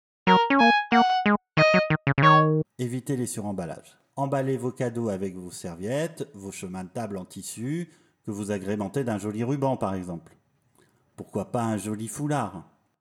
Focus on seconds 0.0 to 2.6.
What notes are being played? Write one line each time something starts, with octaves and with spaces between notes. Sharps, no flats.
F#3 A#4
C#4
A#3 G#5
A#3 F#5
G#3
D#3 D#5
F#3
D#3
C#3
C#3
D#3 C#5